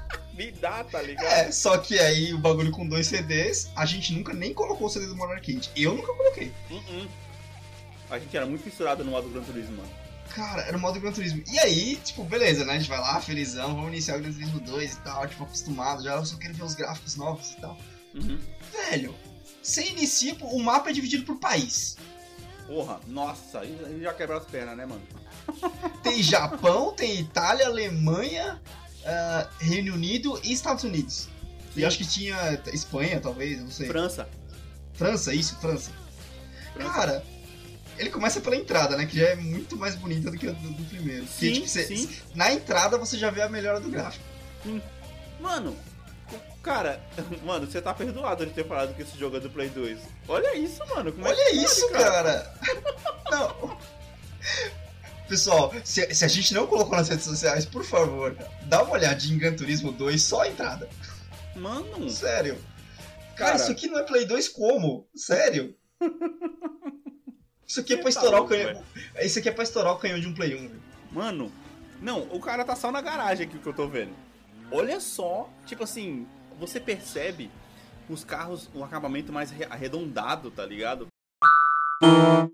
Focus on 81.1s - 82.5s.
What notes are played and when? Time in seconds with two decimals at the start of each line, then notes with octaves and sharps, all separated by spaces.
81.42 D6 E6 F#6
82.03 D#3 E3 E4 G7